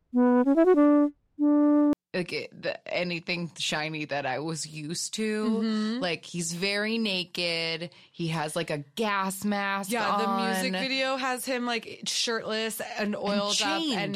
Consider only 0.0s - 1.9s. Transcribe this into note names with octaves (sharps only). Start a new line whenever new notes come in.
B3
C#4
E4
F#4
D4
D4